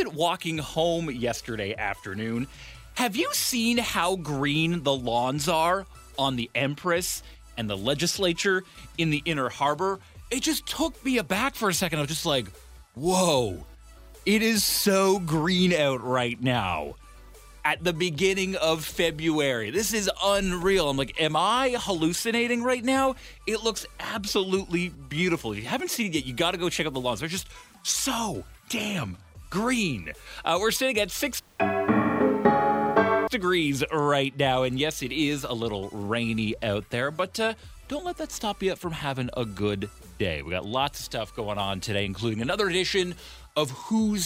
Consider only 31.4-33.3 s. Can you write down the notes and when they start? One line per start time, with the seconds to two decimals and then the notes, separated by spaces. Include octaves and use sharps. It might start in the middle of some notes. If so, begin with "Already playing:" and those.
31.60 G2 E5 F#5 G#6 D#7
31.88 F1 A#1 G#2 A3 D6
32.20 G#3 C4 A4
32.45 A1 D2 G#4 A#6
32.96 G2 A4 E5 C#6 D6 G6